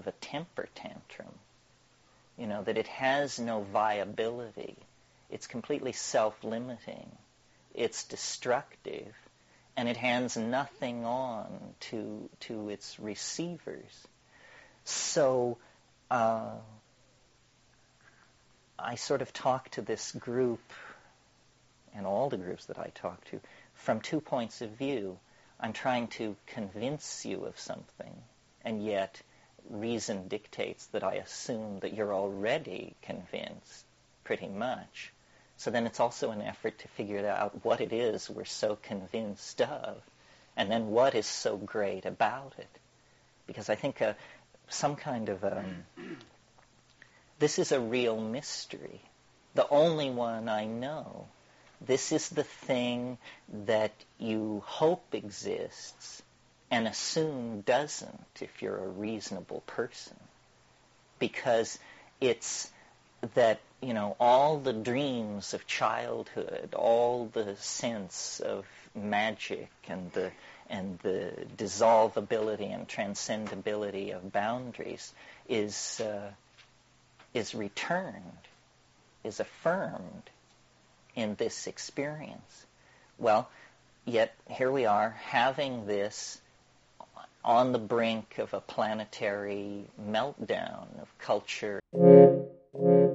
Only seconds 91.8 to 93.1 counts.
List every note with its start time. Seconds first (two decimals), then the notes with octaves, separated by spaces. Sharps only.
91.96 C#3 F3
92.76 C#3 F3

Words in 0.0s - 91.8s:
of a temper tantrum. You know, that it has no viability. It's completely self-limiting. It's destructive. And it hands nothing on to, to its receivers. So, uh, I sort of talk to this group and all the groups that I talk to from two points of view. I'm trying to convince you of something, and yet reason dictates that I assume that you're already convinced pretty much. So then it's also an effort to figure out what it is we're so convinced of, and then what is so great about it. Because I think uh, some kind of um, this is a real mystery, the only one I know. This is the thing that you hope exists and assume doesn't if you're a reasonable person. Because it's that, you know, all the dreams of childhood, all the sense of magic and the and the dissolvability and transcendability of boundaries is uh, is returned, is affirmed in this experience. Well, yet here we are having this on the brink of a planetary meltdown of culture